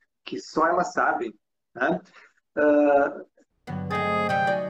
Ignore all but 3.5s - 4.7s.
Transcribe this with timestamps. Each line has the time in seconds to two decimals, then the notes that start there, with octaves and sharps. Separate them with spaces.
3.67 G2 D3 F#3 B3
3.91 A3 C4 G#4 D#5 A6
4.29 C3 G3 A3 G5
4.47 D#4 F#4 D5 G#5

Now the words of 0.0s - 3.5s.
que só elas sabem. Né? Uh,